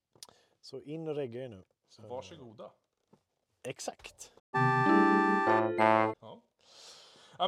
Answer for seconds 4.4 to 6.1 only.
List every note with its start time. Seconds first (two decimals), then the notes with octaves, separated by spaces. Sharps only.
4.54 C3 D#3 B3 G4 A5
4.86 G3 A3 D4 E4 G#4
5.47 A2 F4 A4 C5
5.78 A2 A3 C7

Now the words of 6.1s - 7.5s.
Ja. Ja